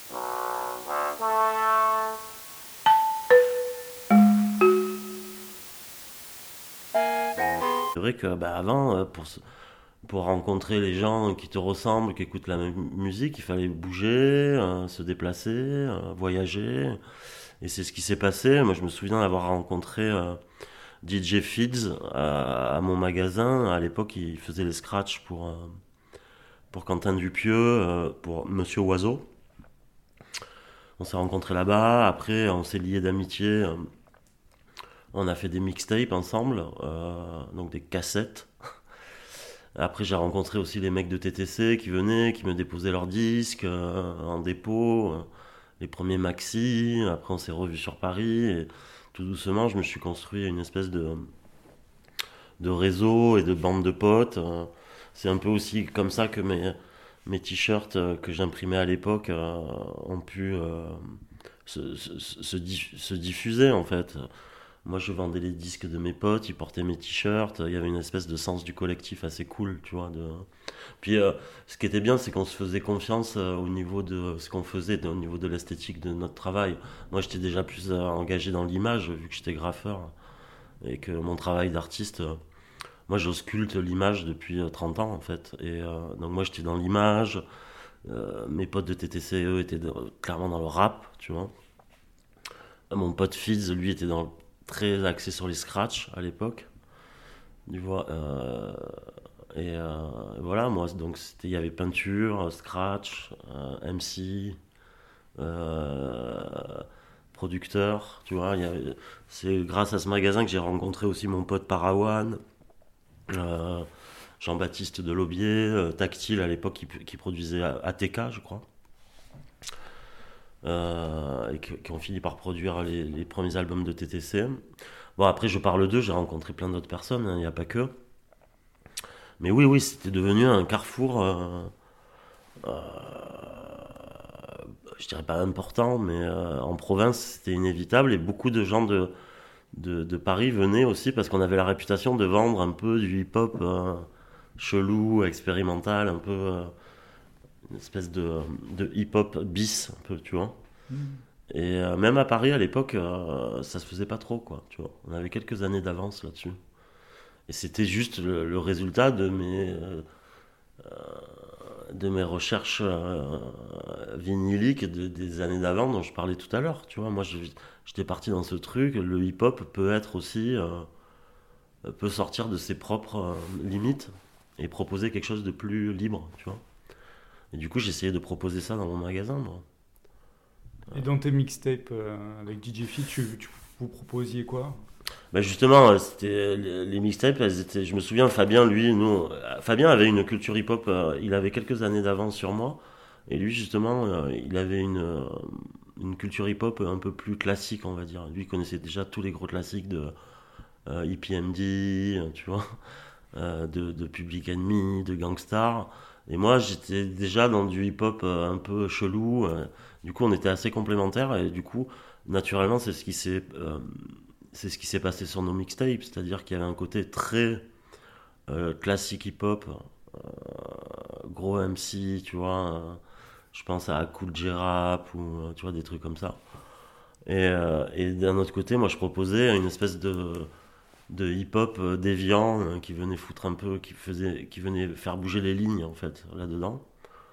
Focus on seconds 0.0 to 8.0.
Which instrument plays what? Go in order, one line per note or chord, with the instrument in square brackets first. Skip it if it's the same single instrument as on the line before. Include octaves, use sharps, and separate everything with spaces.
[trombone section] B1
D2
A3
[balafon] A5
B4
G#3
F#4
[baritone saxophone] A#3 [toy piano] E5 [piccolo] G#5
[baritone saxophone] E2 [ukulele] C5 F#5 G#5 [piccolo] A#6
[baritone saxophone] B3 [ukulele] G4 G#4 [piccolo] C6